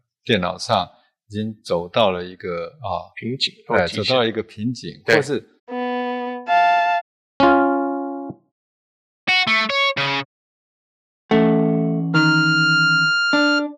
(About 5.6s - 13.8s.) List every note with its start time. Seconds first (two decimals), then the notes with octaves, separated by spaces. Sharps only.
5.71 B3
6.49 F5 A5
7.40 C#4 F4
9.29 F#4
9.47 A3
9.70 C#5
9.97 C#3
11.31 E3 A3 C#4 F#5
12.15 D#3 F6
13.33 D4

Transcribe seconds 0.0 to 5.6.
电脑上已经走到了一个啊，瓶颈，对，走到了一个瓶颈，或是